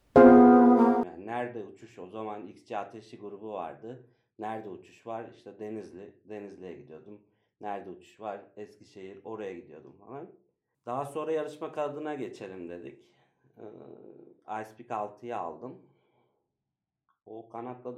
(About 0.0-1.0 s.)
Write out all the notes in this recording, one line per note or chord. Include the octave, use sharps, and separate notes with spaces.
B3 C4 F4 G#4 C5 F5
A#3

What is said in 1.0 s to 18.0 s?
yani. Nerede uçuş? O zaman XC Ateşi grubu vardı. Nerede uçuş var? İşte Denizli. Denizli'ye gidiyordum. Nerede uçuş var? Eskişehir. Oraya gidiyordum falan. Daha sonra yarışma kadına geçelim dedik. Icepeak 6'yı aldım. O kanatla